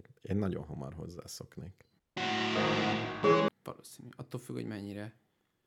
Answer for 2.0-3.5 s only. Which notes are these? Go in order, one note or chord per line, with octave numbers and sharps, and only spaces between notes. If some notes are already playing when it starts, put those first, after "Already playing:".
A2 F#4
G#1 D#3 D#5
E3 G#3 C#4 G#4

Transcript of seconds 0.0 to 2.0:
én nagyon hamar hozzászoknék.